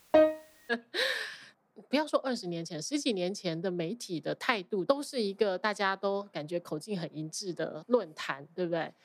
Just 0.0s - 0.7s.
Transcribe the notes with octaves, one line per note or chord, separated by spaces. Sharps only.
D#4 D#5